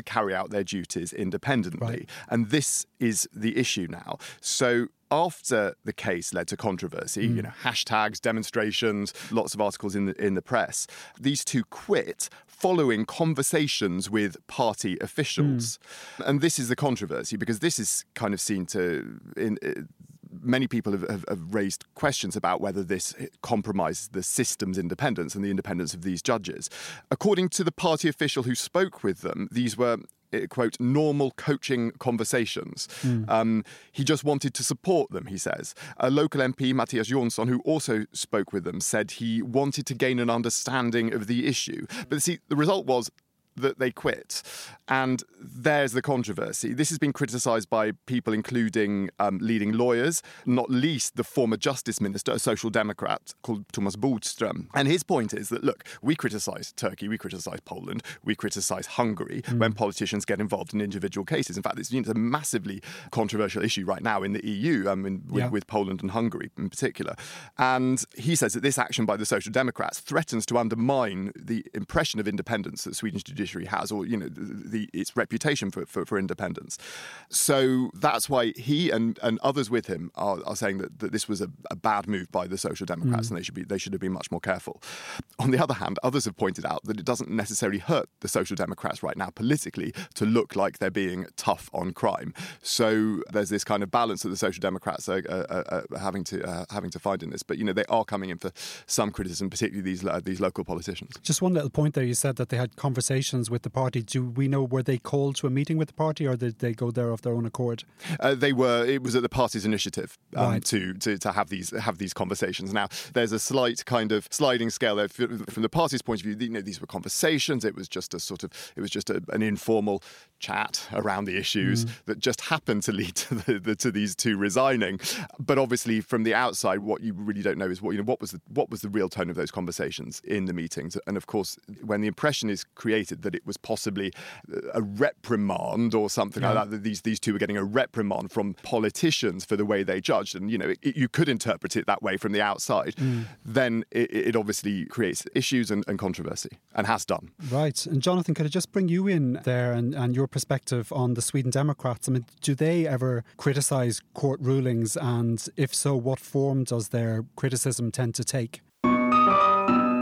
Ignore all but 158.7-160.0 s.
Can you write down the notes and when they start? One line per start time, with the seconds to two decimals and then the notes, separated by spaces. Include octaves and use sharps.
158.84 B2 C#6
159.12 D#6
159.27 G3 D6
159.40 D#6
159.68 B2 E6